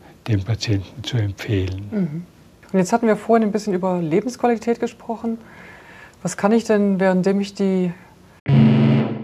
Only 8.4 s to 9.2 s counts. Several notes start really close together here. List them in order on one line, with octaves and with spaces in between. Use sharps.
C#3 A3 A#2